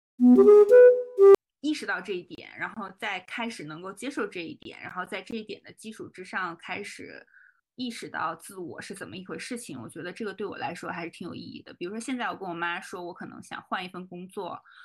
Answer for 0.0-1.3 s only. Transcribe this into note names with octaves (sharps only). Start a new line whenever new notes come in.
B3
G4
G#4
B4
G4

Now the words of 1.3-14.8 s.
意识到这一点，然后再开始能够接受这一点，然后在这一点的基础之上开始。意识到自我是怎么一回事情，我觉得这个对我来说还是挺有意义的。比如说，现在我跟我妈说，我可能想换一份工作，